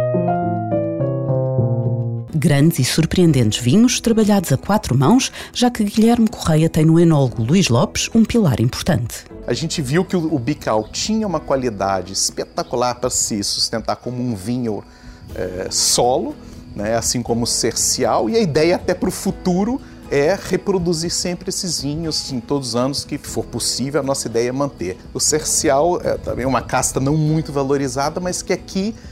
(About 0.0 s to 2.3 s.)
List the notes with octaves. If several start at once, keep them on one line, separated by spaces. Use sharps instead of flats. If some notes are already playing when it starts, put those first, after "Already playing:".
Already playing: B2 D#5
F3
F5
A2
E3 D5
C3 C#5
C3 C5
A#2
A#2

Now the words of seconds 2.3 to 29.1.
Grandes e surpreendentes vinhos trabalhados a quatro mãos, já que Guilherme Correia tem no enólogo Luís Lopes um pilar importante. A gente viu que o Bical tinha uma qualidade espetacular para se sustentar como um vinho é, solo, né, assim como o cercial, e a ideia até para o futuro é reproduzir sempre esses vinhos em todos os anos que for possível, a nossa ideia é manter. O cercial é também uma casta não muito valorizada, mas que aqui